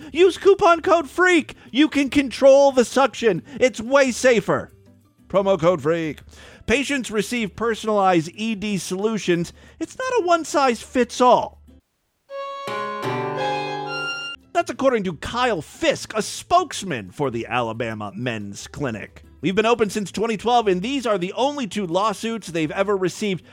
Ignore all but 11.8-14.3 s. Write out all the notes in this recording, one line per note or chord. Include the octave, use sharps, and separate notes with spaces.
C#5
G#3
B2 D3 G4
C5 G#5
F6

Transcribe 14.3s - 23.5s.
That's according to Kyle Fisk, a spokesman for the Alabama Men's Clinic. We've been open since 2012, and these are the only two lawsuits they've ever received.